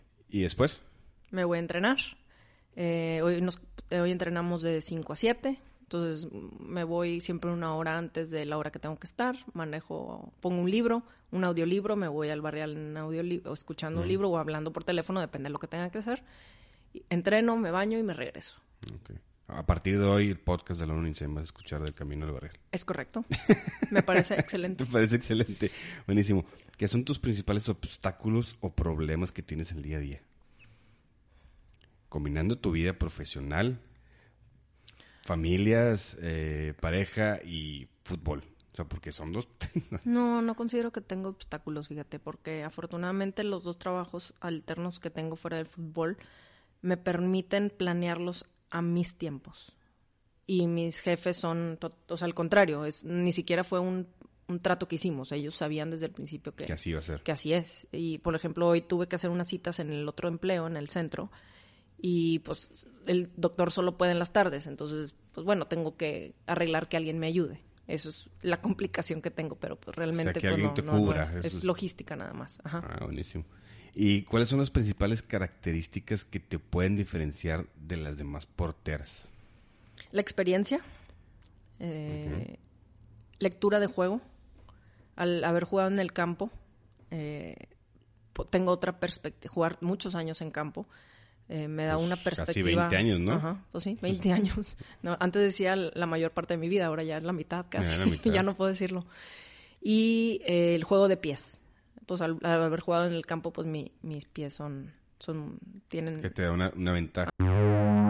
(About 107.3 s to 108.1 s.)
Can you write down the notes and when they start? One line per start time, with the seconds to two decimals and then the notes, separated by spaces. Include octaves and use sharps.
107.39 F#2
107.56 G#2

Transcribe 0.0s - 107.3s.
y después. Me voy a entrenar. Eh, hoy, nos, hoy entrenamos de 5 a 7. Entonces me voy siempre una hora antes de la hora que tengo que estar, manejo, pongo un libro, un audiolibro, me voy al barrial en audiolibro, escuchando un libro o hablando por teléfono, depende de lo que tenga que hacer. Entreno, me baño y me regreso. Okay. A partir de hoy, el podcast de la UNICEF vas a escuchar del Camino del Barrial. Es correcto. Me parece excelente. Me parece excelente. Buenísimo. ¿Qué son tus principales obstáculos o problemas que tienes el día a día? Combinando tu vida profesional, familias, eh, pareja y fútbol. O sea, porque son dos. no, no considero que tengo obstáculos, fíjate, porque afortunadamente los dos trabajos alternos que tengo fuera del fútbol me permiten planearlos a mis tiempos. Y mis jefes son, o sea, al contrario, es, ni siquiera fue un, un trato que hicimos. Ellos sabían desde el principio que, que así iba a ser. Que así es. Y, por ejemplo, hoy tuve que hacer unas citas en el otro empleo, en el centro, y pues el doctor solo puede en las tardes. Entonces, pues bueno, tengo que arreglar que alguien me ayude. Eso es la complicación que tengo, pero pues realmente pues, no, te cubra. es, logística nada más. Ah, buenísimo. ¿Y cuáles son las principales características que te pueden diferenciar de las demás porteras? La experiencia. Eh, lectura de juego. Al haber jugado en el campo, eh, tengo otra perspectiva. Jugar muchos años en campo. Eh, me da Pues, una casi perspectiva. 20 años, ¿no? Ajá, pues sí, 20 años. No, antes decía la mayor parte de mi vida, ahora ya es la mitad casi. Ya, la mitad. ya no puedo decirlo. Y eh, el juego de pies. Pues al, al haber jugado en el campo, pues mi- mis pies son, son, tienen. Que te da una, una ventaja.